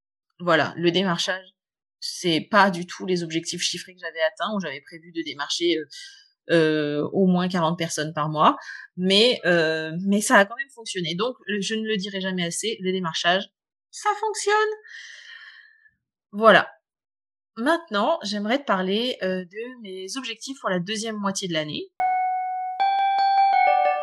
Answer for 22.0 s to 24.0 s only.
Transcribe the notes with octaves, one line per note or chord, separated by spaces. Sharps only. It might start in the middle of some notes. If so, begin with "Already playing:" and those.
Already playing: F#5
G5
G5
G5
G5
F#5
D5
D5